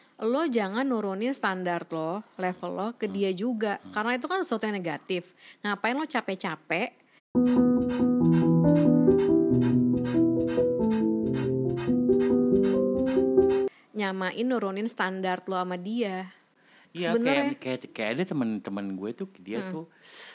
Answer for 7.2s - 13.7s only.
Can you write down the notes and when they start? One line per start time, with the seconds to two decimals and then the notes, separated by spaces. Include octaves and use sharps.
7.35 B3
7.56 B3
7.77 B3
7.99 B3
8.20 E3
8.42 E3
8.64 D4
8.85 B3
9.07 G4
9.28 E4
9.50 B2
9.71 B2
9.93 B3
10.14 E4
10.36 B4
10.57 B4
10.79 A3
11.00 E4
11.23 C3
11.44 C3
11.65 F4
11.87 B3
12.09 G4
12.30 B3
12.52 G3
12.73 C5
12.95 C4
13.16 G4
13.37 G4